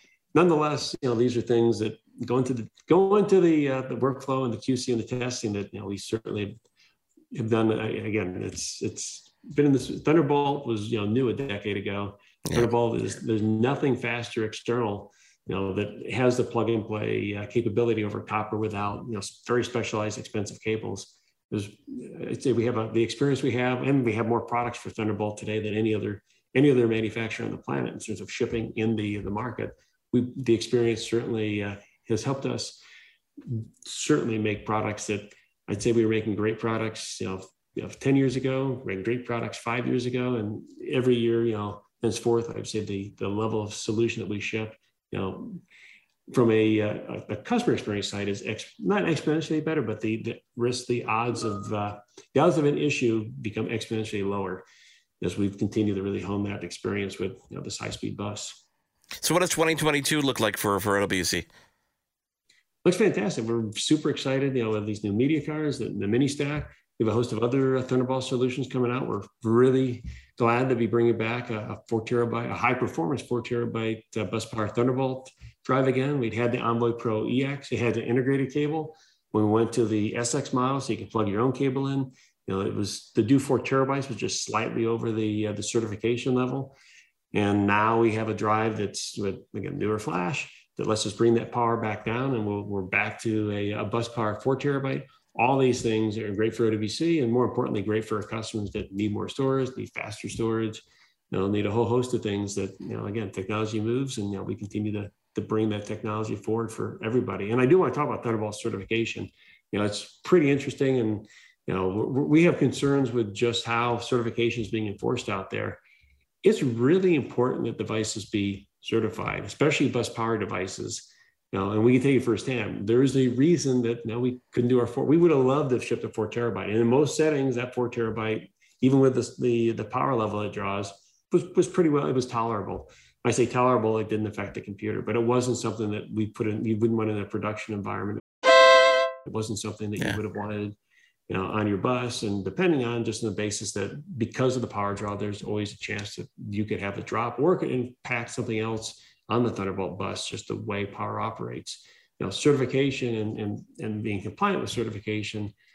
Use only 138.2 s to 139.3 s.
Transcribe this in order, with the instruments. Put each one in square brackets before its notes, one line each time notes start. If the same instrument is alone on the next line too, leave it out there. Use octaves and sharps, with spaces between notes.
[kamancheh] C5 E5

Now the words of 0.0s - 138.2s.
nonetheless, you know, these are things that go into the go into the uh, the workflow and the QC and the testing that you know we certainly have done. Again, it's it's been in this Thunderbolt was you know new a decade ago. Yeah. Thunderbolt is there's nothing faster external you know that has the plug and play uh, capability over copper without you know very specialized expensive cables there's I'd say we have a, the experience we have, and we have more products for Thunderbolt today than any other any other manufacturer on the planet in terms of shipping in the the market. We the experience certainly uh, has helped us certainly make products that I'd say we were making great products, you know, you know 10 years ago, making great products five years ago, and every year, you know, henceforth, I'd say the the level of solution that we ship, you know, from a, uh, a, a, customer experience side is ex, not exponentially better, but the, the risk, the odds of uh, the odds of an issue become exponentially lower as we've continued to really hone that experience with you know, this high speed bus. So, what does 2022 look like for for OWC? Looks fantastic. We're super excited. You know, we have these new media cars, the, the mini stack. We have a host of other uh, Thunderbolt solutions coming out. We're really glad to be bringing back a, a four terabyte, a high performance four terabyte uh, bus power Thunderbolt drive again. We'd had the Envoy Pro EX. It had an integrated cable. When we went to the SX model, so you can plug your own cable in. You know, it was the do four terabytes was just slightly over the uh, the certification level, and now we have a drive that's with again newer flash that lets us bring that power back down, and we we are back to a, a bus power four terabyte. All these things are great for OWC, and more importantly, great for our customers that need more storage, need faster storage, know, need a whole host of things that you know again technology moves and you know we continue to to bring that technology forward for everybody. And I do want to talk about Thunderbolt certification. You know, it's pretty interesting, and you know, we have concerns with just how certification is being enforced out there. It's really important that devices be certified, especially bus power devices. You know, and we can tell you firsthand, there is a reason that know, we couldn't do our four. We would have loved to have shipped a four terabyte, and in most settings, that four terabyte, even with the the, the power level it draws, was was pretty well. It was tolerable. I say tolerable, it didn't affect the computer, but it wasn't something that we put in, you wouldn't want in a production environment.